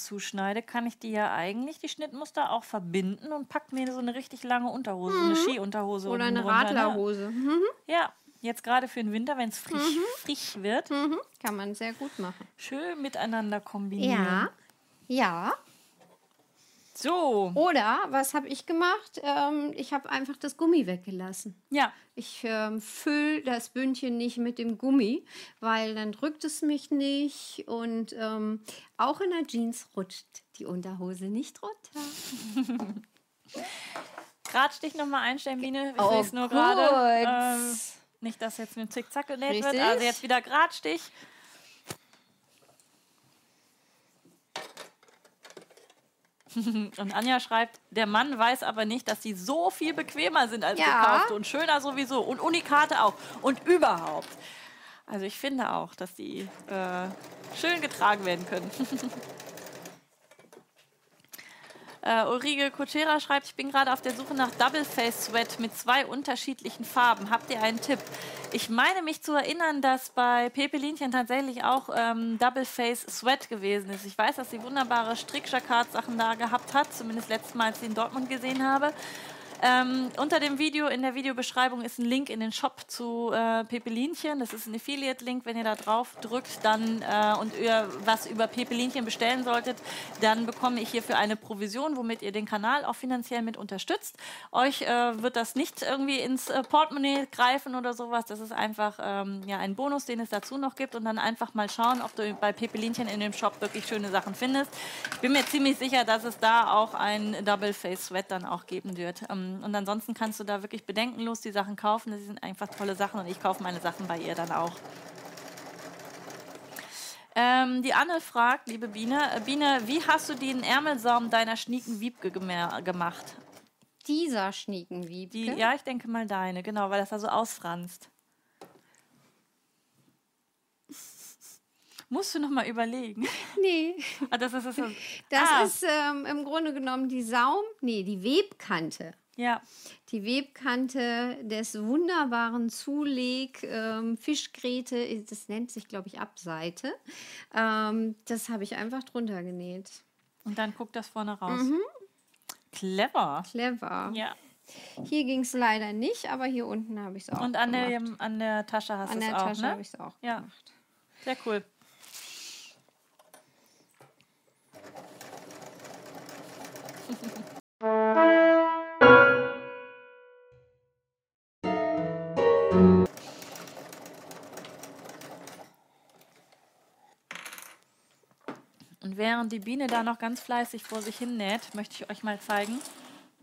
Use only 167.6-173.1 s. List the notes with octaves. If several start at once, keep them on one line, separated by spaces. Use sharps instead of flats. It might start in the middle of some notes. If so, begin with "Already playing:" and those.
A3
E4
B4 C#5 F6
D#4 A4 E5 F5
E3
G4 A#4 B4 C#5 D#5 G#5
F#2 A#2 F#3 G3 A3 D4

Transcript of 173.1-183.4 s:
Und während die Biene da noch ganz fleißig vor sich hin näht, möchte ich euch mal zeigen,